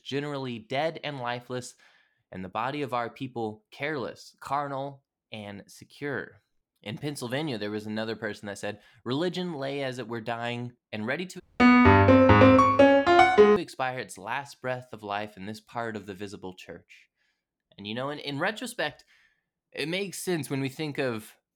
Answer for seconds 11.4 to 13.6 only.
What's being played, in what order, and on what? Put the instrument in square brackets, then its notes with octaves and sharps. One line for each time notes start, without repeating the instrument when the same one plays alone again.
[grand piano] B3
G2
C4
G#2
C4
C#6
C#4
F4
F#5
G#3